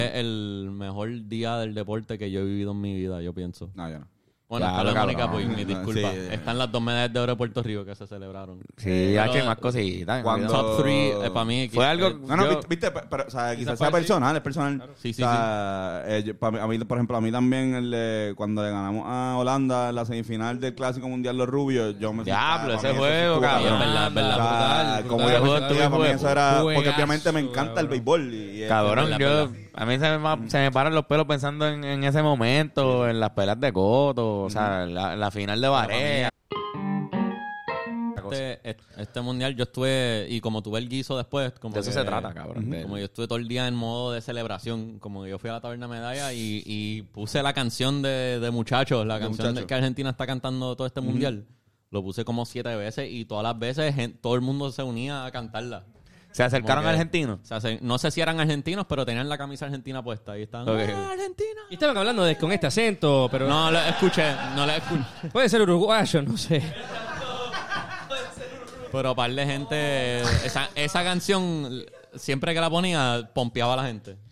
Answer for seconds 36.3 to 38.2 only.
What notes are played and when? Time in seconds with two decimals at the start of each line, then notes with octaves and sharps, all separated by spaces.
36.52 G#4 C6
36.74 D3 G3
37.13 F#3 G3 A#3
37.31 G#5
37.68 A#4 C5 E5
37.86 A#3